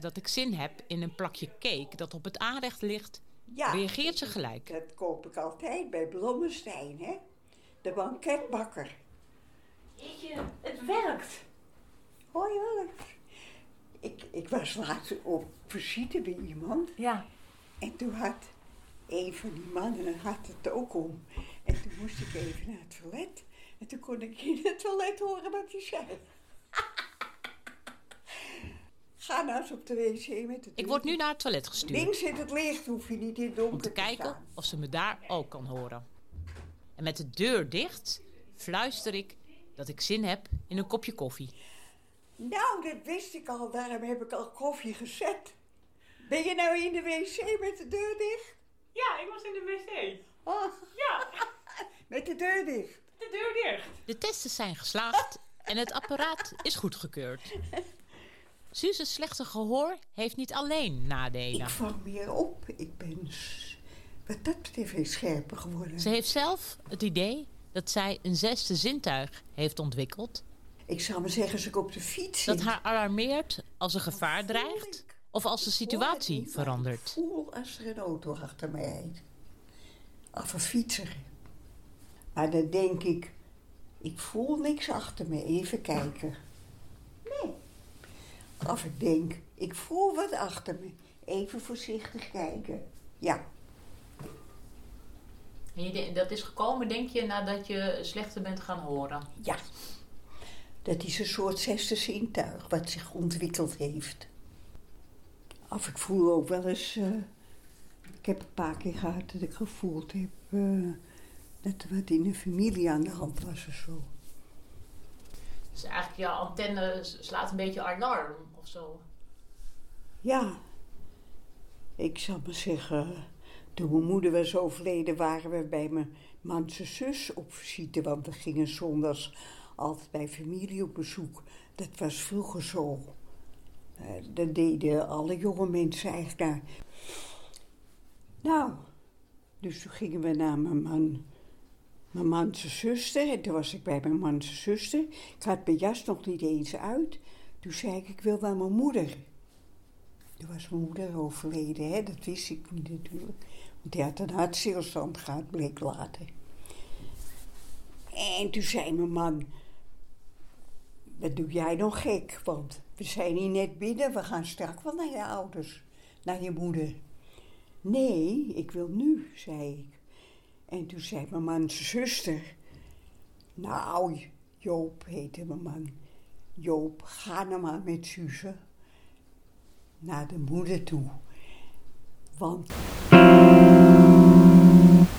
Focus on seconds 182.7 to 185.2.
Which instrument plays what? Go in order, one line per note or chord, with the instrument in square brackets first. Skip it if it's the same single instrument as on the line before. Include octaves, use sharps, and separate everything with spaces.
[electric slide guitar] F3 F#3 C4 E4 F4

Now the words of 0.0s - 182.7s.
dat ik zin heb in een plakje cake dat op het aanrecht ligt, Ja. reageert ze gelijk. Dat koop ik altijd bij Blommestein, hè? De banketbakker. Jeetje, het werkt. Hoi, hoi. Ik, ik was laatst op visite bij iemand. Ja. En toen had een van die mannen had het ook om. En toen moest ik even naar het toilet. En toen kon ik in het toilet horen wat hij zei. Ga nou eens op de wc met het Ik word nu naar het toilet gestuurd. Links zit het licht, hoef je niet in het donker om te kijken of ze me daar ook kan horen. En met de deur dicht fluister ik dat ik zin heb in een kopje koffie. Nou, dat wist ik al, daarom heb ik al koffie gezet. Ben je nou in de wc met de deur dicht? Ja, ik was in de wc. Oh. Ja. Met de deur dicht. De deur dicht. De testen zijn geslaagd en het apparaat is goedgekeurd. Suze's slechte gehoor heeft niet alleen nadelen. Ik vang meer op. Ik ben wat dat betreft weer scherper geworden. Ze heeft zelf het idee dat zij een zesde zintuig heeft ontwikkeld. Ik zou maar zeggen, als ik op de fiets Dat haar alarmeert als er gevaar dreigt of als de situatie verandert. voel als er een auto achter mij rijdt. Of een fietser. Maar dan denk ik, ik voel niks achter me. Even kijken. Nee. Of ik denk, ik voel wat achter me. Even voorzichtig kijken. Ja. En dat is gekomen, denk je, nadat je slechter bent gaan horen? Ja. Dat is een soort zesde zintuig wat zich ontwikkeld heeft. Of ik voel ook wel eens. eh, ik heb een paar keer gehad dat ik gevoeld heb. eh, dat er wat in de familie aan de hand was of zo. Dus eigenlijk je antenne slaat een beetje alarm of zo. Ja. Ik zal maar zeggen. Toen mijn moeder was overleden, waren we bij mijn manse zus op visite. Want we gingen zondags altijd bij familie op bezoek. Dat was vroeger zo. Eh, dat deden alle jonge mensen eigenlijk naar. Nou, dus toen gingen we naar mijn man, mijn manse zuster. En toen was ik bij mijn manse zuster. Ik had mijn jas nog niet eens uit. Toen zei ik, ik wil naar mijn moeder. Toen was mijn moeder overleden, dat wist ik niet natuurlijk. Want die had een hartstilstand gehad, bleek later. En toen zei mijn man, wat doe jij nog gek? Want we zijn hier net binnen, we gaan straks wel naar je ouders, naar je moeder. Nee, ik wil nu, zei ik. En toen zei mijn man zuster, nou, Joop heette mijn man. Joop, ga nou maar met Suze naar de moeder toe. Want